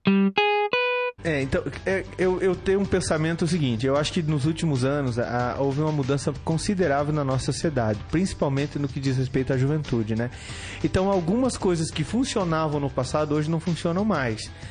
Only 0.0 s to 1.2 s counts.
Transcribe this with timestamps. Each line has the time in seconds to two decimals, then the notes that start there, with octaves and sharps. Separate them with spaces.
0.07 G3
0.38 G#4
0.73 B4